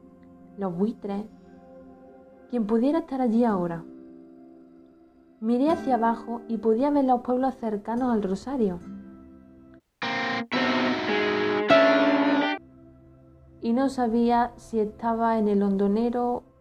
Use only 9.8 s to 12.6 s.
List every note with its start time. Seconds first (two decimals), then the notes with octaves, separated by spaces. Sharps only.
10.03 A#3 C4
10.53 B2 C4 D#4 F#4 E5
11.09 G#3
11.70 D2 C#4 D4 E5
12.43 G4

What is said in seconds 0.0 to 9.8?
los buitres, quien pudiera estar allí ahora. Miré hacia abajo y podía ver los pueblos cercanos al Rosario.